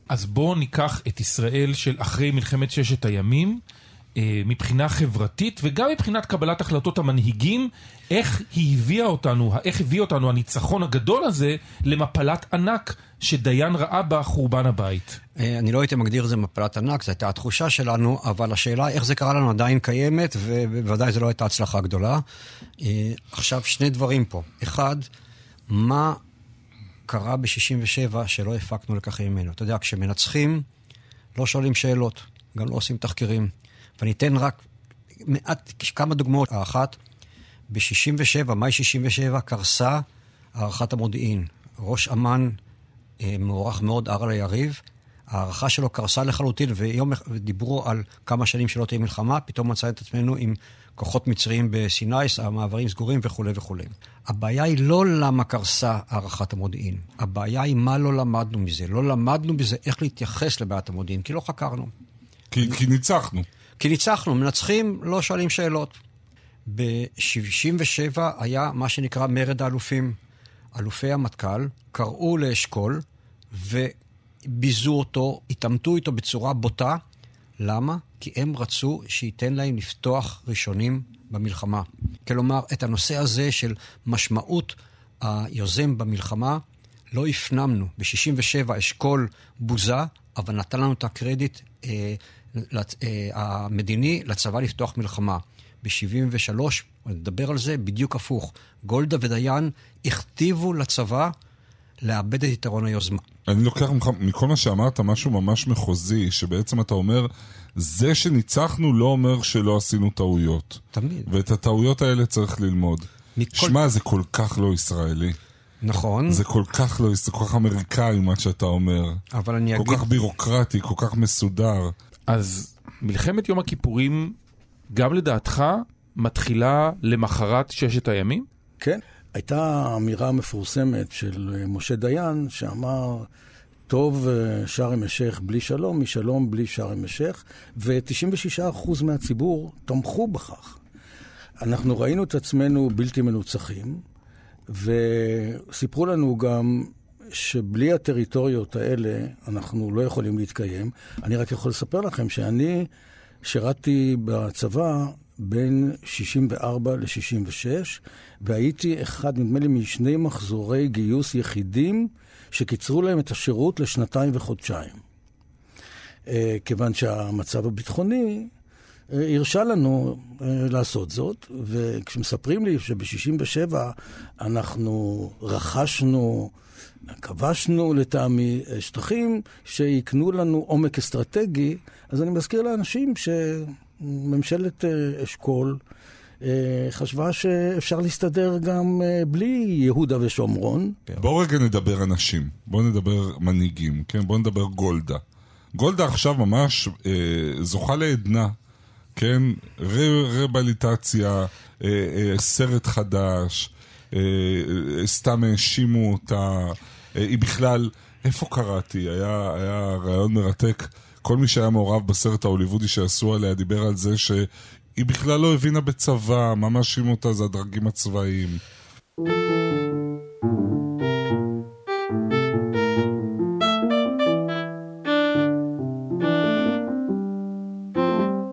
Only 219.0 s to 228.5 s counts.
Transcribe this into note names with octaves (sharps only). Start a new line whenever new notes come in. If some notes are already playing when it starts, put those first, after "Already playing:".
E3
F3 A4
E3
D3
D3
A#2
A2
G2
A2
D3
C3 A#4
A#2
G4
A2
C3 A4
A#2
A2 A#4
A#2
A2
F3
A3 E5
A#3
D5
C4
D5
E3
E4
D4
D3
C3
F3
E3 D4
A3
C4
A#3
C4
G3
F3 C4
A3
G3